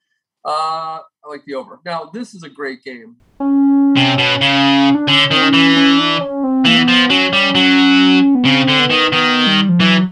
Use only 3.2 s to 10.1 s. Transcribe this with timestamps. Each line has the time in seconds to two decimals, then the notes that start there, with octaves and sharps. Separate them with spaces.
3.40 C#4
3.96 C3
4.18 B2
4.41 C#3
4.95 D4
5.08 D3 C#4
5.31 D#3 C4
5.42 C#4
5.53 E3
5.77 C#4
5.98 D4
6.21 C#4
6.44 C4
6.65 E3 A#3
6.77 B3
6.88 F3
7.10 F#3 C#4
7.33 G3
7.55 F#3
8.35 B3
8.45 C#3 C4
8.68 D3
8.79 B3
8.90 D#3
9.12 D#3 B3
9.47 G3
9.69 F3
9.80 E3 F#3